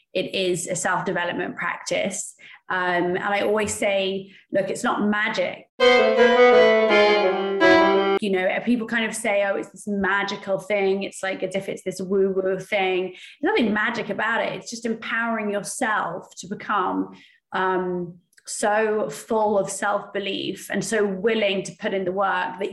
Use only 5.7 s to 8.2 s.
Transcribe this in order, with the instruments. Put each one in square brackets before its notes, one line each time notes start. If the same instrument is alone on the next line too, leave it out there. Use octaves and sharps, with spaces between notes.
[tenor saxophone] B3 [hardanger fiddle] C5
[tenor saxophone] A3
[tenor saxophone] A#3 [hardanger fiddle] B4
[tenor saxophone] B3
[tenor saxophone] A3 [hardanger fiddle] B4
[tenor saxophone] A3
[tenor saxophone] G#3 [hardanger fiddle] F4
[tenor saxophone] G#3
G3
F#3
G3
[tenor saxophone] F#3 [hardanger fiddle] E4
[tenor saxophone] G3
G3